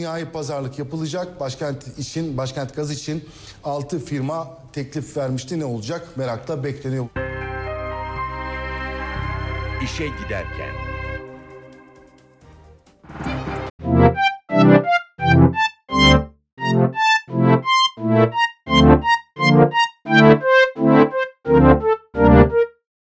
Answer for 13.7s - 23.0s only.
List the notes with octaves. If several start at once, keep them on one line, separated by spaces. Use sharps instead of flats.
E2 C3 F3 A#3 E4
G5
C3 E3 G3 D4 E5
F5
F2 C3 E3 G5
A5
D2 D3 G3 C4 C6
C3 F3 A3 A#5
A5
C3 F3 A3 E4
C6
A#2 A3 E4
A#5
D2 D3 F3 A3 C4 C6
A#5
D3 F3 A#3 C6
A#5
D3 A3 E4 G5
C5
D3 A3 C4 E4
C5
D2 D3 F3 C4 A#4
A4
D2 C3 G3 A#3 D4 A#4
A#4